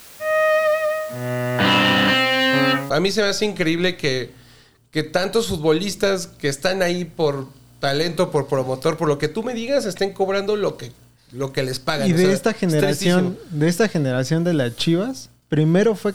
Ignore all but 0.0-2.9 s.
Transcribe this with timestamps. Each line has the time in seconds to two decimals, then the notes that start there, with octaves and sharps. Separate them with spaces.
0.23 D#5
1.13 B2
1.60 G2 C4
2.08 C4
2.51 C#3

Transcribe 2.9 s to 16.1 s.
A mí se me hace increíble que, que tantos futbolistas que están ahí por talento, por promotor, por lo que tú me digas, estén cobrando lo que, lo que les pagan. Y O de sea, esta es generación, de esta generación de las Chivas, primero fue